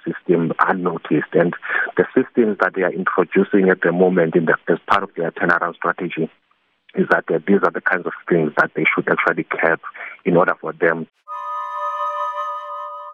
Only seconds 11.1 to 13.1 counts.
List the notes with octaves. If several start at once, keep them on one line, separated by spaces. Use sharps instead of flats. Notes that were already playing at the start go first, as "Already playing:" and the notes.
D5 B5 C6 D#6